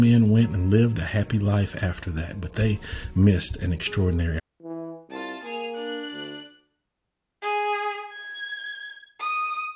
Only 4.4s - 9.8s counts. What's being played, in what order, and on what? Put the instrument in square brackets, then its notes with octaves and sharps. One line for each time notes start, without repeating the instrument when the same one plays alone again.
[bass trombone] E3
[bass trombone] C2 [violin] F4 A5
[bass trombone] A#3 [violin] G#4 F7
[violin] D4 F#6
[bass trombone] D2
[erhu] G#4
G#6
D#6